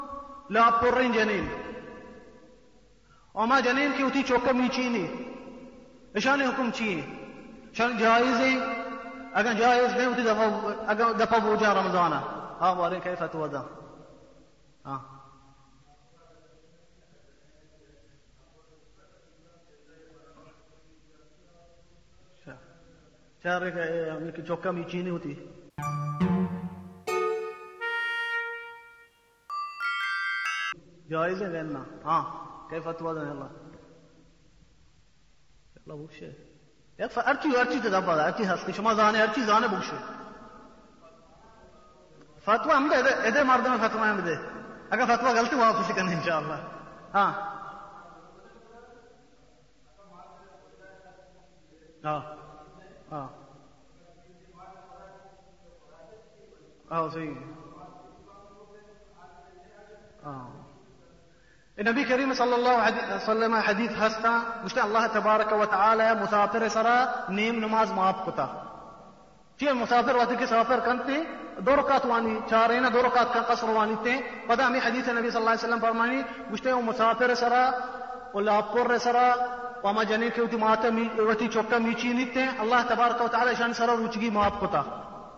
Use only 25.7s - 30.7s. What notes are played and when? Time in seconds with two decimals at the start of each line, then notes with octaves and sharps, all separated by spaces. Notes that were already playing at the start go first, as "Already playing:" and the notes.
25.78 D3 D6
26.20 F#2 F3 F#3
27.07 F#4 A4 D#6
27.81 A#4
29.50 D6
29.80 F6 B6 C#7
30.00 G6 C7
30.45 E6 G#6 C#7 E7 F7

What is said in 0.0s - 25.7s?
لا پرین جنین۔ اور جنین کی ہوتی چوکا می چینی اشان حکم چینی شان جائز أكان جايز بين وتدفو أكان دفو وجه رمضان. ها بارين كيف تودا ها. شهر چوکا میچی نہیں ہوتی